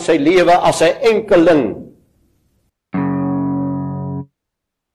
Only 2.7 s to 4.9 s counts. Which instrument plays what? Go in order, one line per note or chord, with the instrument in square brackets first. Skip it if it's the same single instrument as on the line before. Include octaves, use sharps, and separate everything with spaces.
[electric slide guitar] F#2 C#3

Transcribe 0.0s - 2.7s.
sy lewe as 'n enkeling